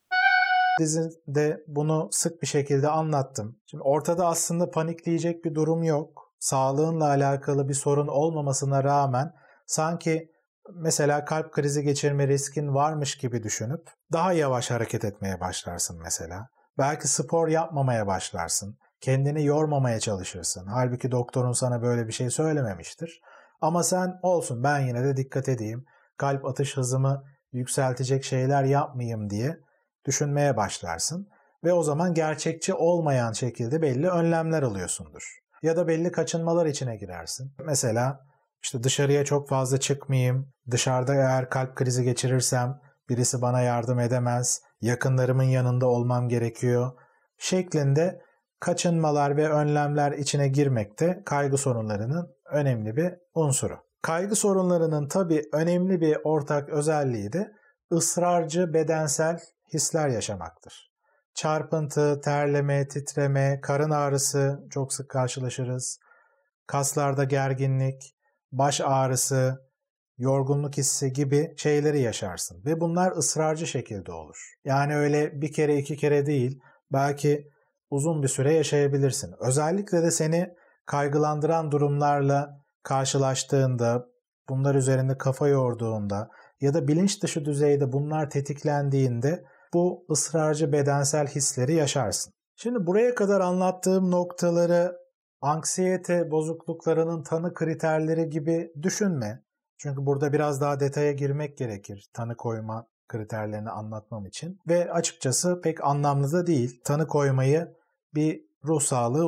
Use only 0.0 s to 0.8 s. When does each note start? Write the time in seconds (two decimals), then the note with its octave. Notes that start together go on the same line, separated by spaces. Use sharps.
0.12 F#5
0.22 G5
0.28 F#5
0.41 F#5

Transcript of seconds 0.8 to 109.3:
dizinde bunu sık bir şekilde anlattım. Şimdi ortada aslında panikleyecek bir durum yok. Sağlığınla alakalı bir sorun olmamasına rağmen sanki mesela kalp krizi geçirme riskin varmış gibi düşünüp daha yavaş hareket etmeye başlarsın mesela. Belki spor yapmamaya başlarsın. Kendini yormamaya çalışırsın. Halbuki doktorun sana böyle bir şey söylememiştir. Ama sen olsun ben yine de dikkat edeyim kalp atış hızımı yükseltecek şeyler yapmayayım diye düşünmeye başlarsın ve o zaman gerçekçi olmayan şekilde belli önlemler alıyorsundur. Ya da belli kaçınmalar içine girersin. Mesela işte dışarıya çok fazla çıkmayayım, dışarıda eğer kalp krizi geçirirsem birisi bana yardım edemez, yakınlarımın yanında olmam gerekiyor şeklinde kaçınmalar ve önlemler içine girmekte kaygı sorunlarının önemli bir unsuru. Kaygı sorunlarının tabi önemli bir ortak özelliği de ısrarcı bedensel hisler yaşamaktır. çarpıntı, terleme, titreme, karın ağrısı çok sık karşılaşırız. Kaslarda gerginlik, baş ağrısı, yorgunluk hissi gibi şeyleri yaşarsın. Ve bunlar ısrarcı şekilde olur. Yani öyle bir kere iki kere değil, belki uzun bir süre yaşayabilirsin. Özellikle de seni kaygılandıran durumlarla karşılaştığında, bunlar üzerinde kafa yorduğunda ya da bilinç dışı düzeyde bunlar tetiklendiğinde bu ısrarcı bedensel hisleri yaşarsın. Şimdi buraya kadar anlattığım noktaları anksiyete bozukluklarının tanı kriterleri gibi düşünme. Çünkü burada biraz daha detaya girmek gerekir tanı koyma kriterlerini anlatmam için. Ve açıkçası pek anlamlı da değil. Tanı koymayı bir ruh sağlığı